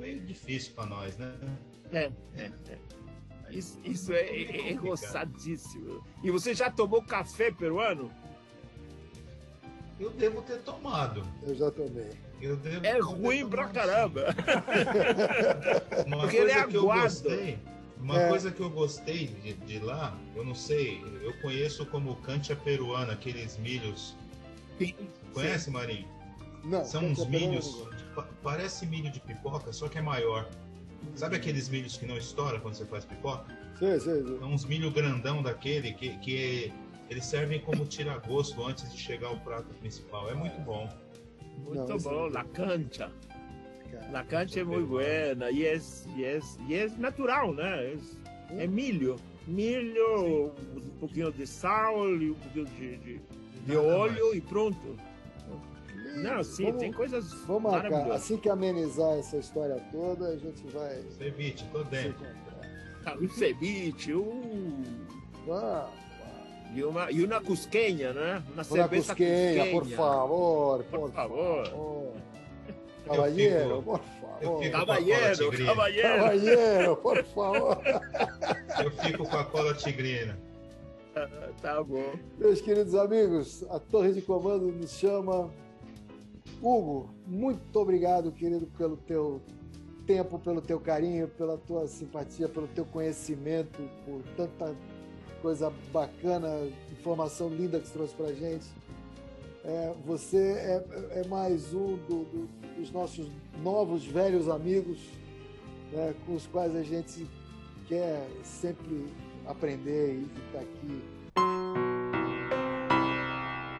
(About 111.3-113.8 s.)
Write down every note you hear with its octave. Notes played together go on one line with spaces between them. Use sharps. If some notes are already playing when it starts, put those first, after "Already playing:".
F#3 C6
B2
C2
C4
C2 B5